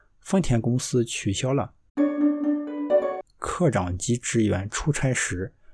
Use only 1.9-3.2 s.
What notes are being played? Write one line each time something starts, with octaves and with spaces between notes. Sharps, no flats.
D4 C#5
D4
D4
B4
F#4 D5
C#5